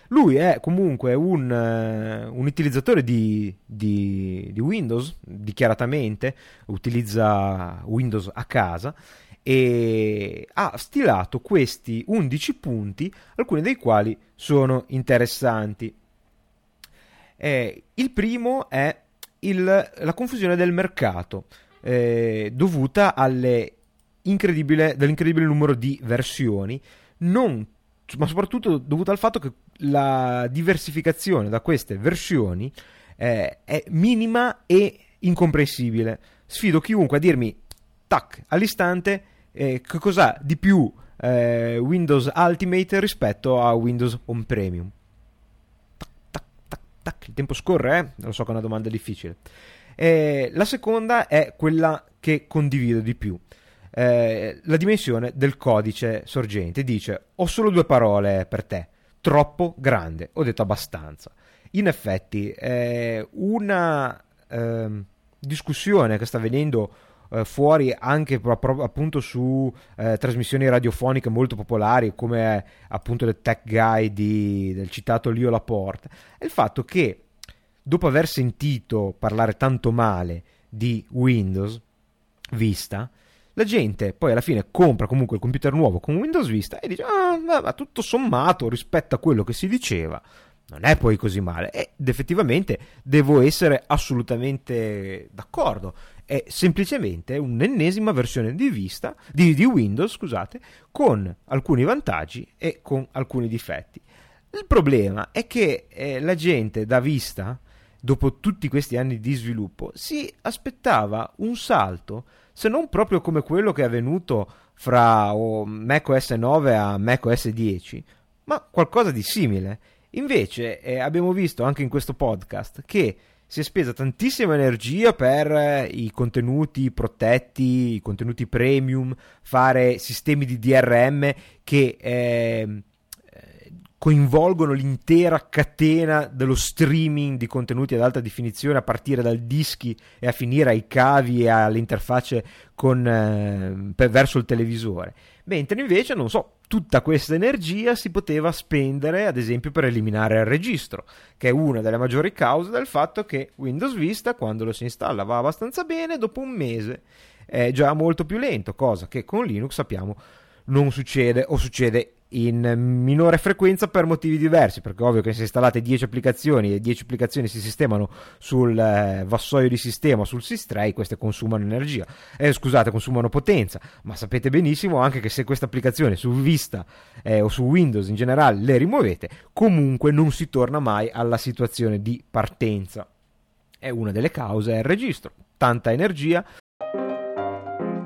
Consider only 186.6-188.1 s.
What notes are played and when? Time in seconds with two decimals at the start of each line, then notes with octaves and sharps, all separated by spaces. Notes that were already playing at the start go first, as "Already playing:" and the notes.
186.81 D#5
186.94 G3 C4
187.09 D#5
187.36 G2 F5
187.66 F5
187.79 F3 G#3 C4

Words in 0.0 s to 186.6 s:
Lui è comunque un, uh, un utilizzatore di, di, di Windows, dichiaratamente, utilizza Windows a casa e ha stilato questi 11 punti, alcuni dei quali sono interessanti. Eh, il primo è il, la confusione del mercato, eh, dovuta dell'incredibile numero di versioni, non, ma soprattutto dovuta al fatto che la diversificazione da queste versioni eh, è minima e incomprensibile. Sfido chiunque a dirmi, tac, all'istante eh, che cos'ha di più eh, Windows Ultimate rispetto a Windows Home Premium? Il tempo scorre, eh? Lo so che è una domanda difficile. Eh, la seconda è quella che condivido di più. Eh, la dimensione del codice sorgente dice: Ho solo due parole per te. Troppo grande. Ho detto abbastanza. In effetti, eh, una ehm, discussione che sta avvenendo eh, fuori anche pro- appunto su eh, trasmissioni radiofoniche molto popolari come appunto The Tech Guy di, del citato Lio Laporte è il fatto che dopo aver sentito parlare tanto male di Windows Vista la gente poi alla fine compra comunque il computer nuovo con Windows Vista e dice ah ma tutto sommato rispetto a quello che si diceva non è poi così male. Ed effettivamente devo essere assolutamente d'accordo. È semplicemente un'ennesima versione di, vista, di, di Windows scusate, con alcuni vantaggi e con alcuni difetti. Il problema è che eh, la gente da vista dopo tutti questi anni di sviluppo si aspettava un salto se non proprio come quello che è avvenuto fra oh, macOS 9 a macOS 10 ma qualcosa di simile. Invece eh, abbiamo visto anche in questo podcast che si è spesa tantissima energia per eh, i contenuti protetti, i contenuti premium, fare sistemi di DRM che eh, coinvolgono l'intera catena dello streaming di contenuti ad alta definizione a partire dal dischi e a finire ai cavi e alle interfacce con, eh, per, verso il televisore. Mentre invece, non so, tutta questa energia si poteva spendere ad esempio per eliminare il registro, che è una delle maggiori cause del fatto che Windows Vista quando lo si installa va abbastanza bene, dopo un mese è già molto più lento, cosa che con Linux sappiamo non succede o succede in minore frequenza per motivi diversi, perché è ovvio che se installate 10 applicazioni e 10 applicazioni si sistemano sul eh, vassoio di sistema, sul SysTray, queste consumano energia, eh, scusate, consumano potenza, ma sapete benissimo anche che se questa applicazione su Vista eh, o su Windows in generale le rimuovete, comunque non si torna mai alla situazione di partenza. E una delle cause è il registro tanta energia